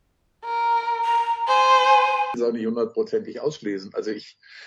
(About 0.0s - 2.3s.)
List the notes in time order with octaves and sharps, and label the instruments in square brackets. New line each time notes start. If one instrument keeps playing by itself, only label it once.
[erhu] A#4
[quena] A#5
[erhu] C5 [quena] G#5